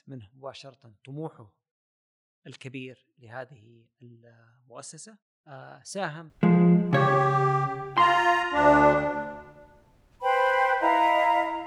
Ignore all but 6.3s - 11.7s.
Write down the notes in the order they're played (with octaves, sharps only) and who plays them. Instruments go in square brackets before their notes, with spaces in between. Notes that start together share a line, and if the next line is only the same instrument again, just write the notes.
[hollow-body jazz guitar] F3 G#3
[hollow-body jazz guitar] C#3 C#5 [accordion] G4
[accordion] F4 A#5 [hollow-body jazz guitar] C6
[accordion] D2 D4
[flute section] B4 C5 G5 B5
E4 D#5 F5 A#5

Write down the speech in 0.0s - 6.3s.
منه مباشرة طموحه الكبير لهذه المؤسسة. آه، ساهم